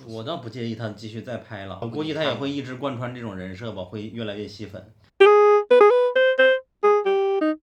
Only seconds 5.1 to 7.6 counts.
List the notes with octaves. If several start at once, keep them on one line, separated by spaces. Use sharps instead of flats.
G4
G#4
B4
G#4
B4
C5
C5
G#4
G4
D#4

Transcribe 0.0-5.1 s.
我倒不介意她继续再拍了，我估计她也会一直贯穿这种人设吧，会越来越吸粉。